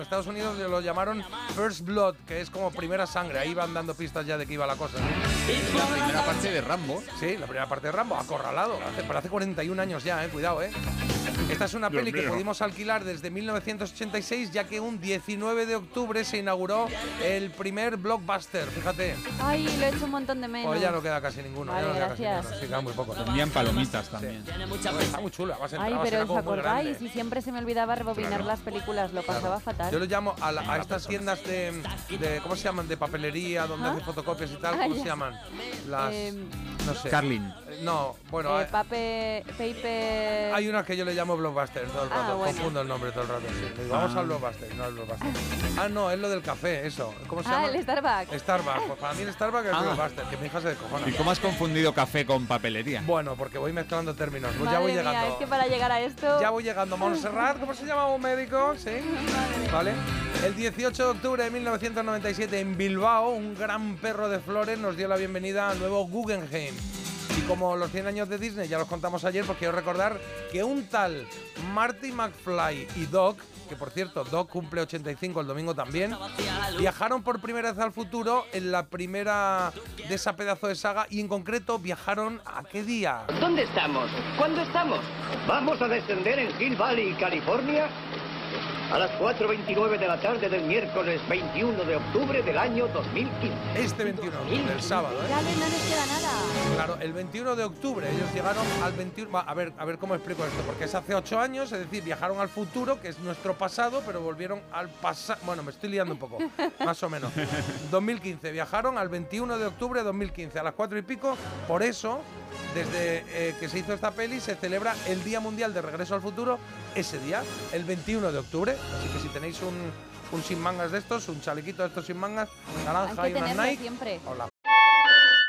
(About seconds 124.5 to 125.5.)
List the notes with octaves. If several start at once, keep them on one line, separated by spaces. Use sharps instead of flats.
A5 C#6
F#6 A6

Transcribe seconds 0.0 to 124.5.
En Estados Unidos lo llamaron First Blood, que es como primera sangre. Ahí van dando pistas ya de qué iba la cosa. La primera parte de Rambo. Sí, la primera parte de Rambo, Acorralado. Hace, pero hace 41 años ya, eh, cuidado, eh. Esta es una Dios peli que pudimos alquilar desde 1986, ya que un 19 de octubre se inauguró el primer blockbuster. Fíjate, Ay, lo he hecho un montón de menos. pues ya no queda casi ninguno. ya no queda casi gracias. ninguno. Sí, queda muy poco. Vendían palomitas también. Está muy chula. Vas a Ay, entrar, vas a pero ser ¿os acordáis? Y siempre se me olvidaba rebobinar Claro. las películas, lo pasaba fatal. Yo lo llamo a, la- a estas tiendas de, de- ¿Cómo se llaman? De papelería, donde ¿Ah? hacen fotocopias y tal. Ah, ¿Cómo se llaman? Las. Em, no sé. Carlin. No, bueno. Eh, hay- pape, paper... Hay unas que yo le llamo blockbuster todo el Ah, rato. bueno. Confundo el nombre todo el rato. sí. Digo, vamos Ah. al blockbuster, no al blockbuster. Ah, no, es lo del café, eso. ¿Cómo se Ah, llama? el Starbucks. Starbucks. Pues para mí el Starbucks es Ah. blockbuster, que mi hija se descojona. ¿Y cómo has confundido café con papelería? Bueno, porque voy mezclando términos. Pues ya voy mía, llegando. es que para llegar a esto... Ya voy llegando. Montserrat, ¿cómo se llama un médico? Sí. Vale. El 18 de octubre de 1997 en Bilbao, un gran perro de flores nos dio la bienvenida al nuevo Guggenheim. Y como los 100 años de Disney ya los contamos ayer, pues quiero recordar que un tal Marty McFly y Doc, que por cierto, Doc cumple 85 el domingo también, viajaron por primera vez al futuro en la primera de esa pedazo de saga y en concreto viajaron a qué día? ¿Dónde estamos? ¿Cuándo estamos? Vamos a descender en Hill Valley, California, a las 4.29 de la tarde del miércoles 21 de octubre del año 2015. Este 21 de octubre, el sábado, ¿eh? Ya no les queda nada. Claro, el 21 de octubre ellos llegaron al 21. va, A ver, a ver cómo explico esto, porque es hace 8 años, es decir, viajaron al futuro, que es nuestro pasado, pero volvieron al pasado. Bueno, me estoy liando un poco, más o menos. 2015, viajaron al 21 de octubre de 2015, a las 4 y pico. Por eso, desde eh, que se hizo esta peli, se celebra el Día Mundial de Regreso al Futuro ese día, el 21 de octubre. Así que si tenéis un, un sin mangas de estos, un chalequito de estos sin mangas, naranja Hay y que tenerlo Nike, siempre. os las